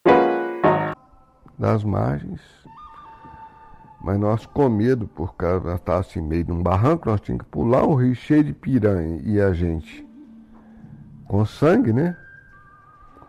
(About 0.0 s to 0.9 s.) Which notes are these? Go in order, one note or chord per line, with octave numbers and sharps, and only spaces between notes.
F3 G#3 A#3 C#4 F#4 B4
G#1 F#3 D#4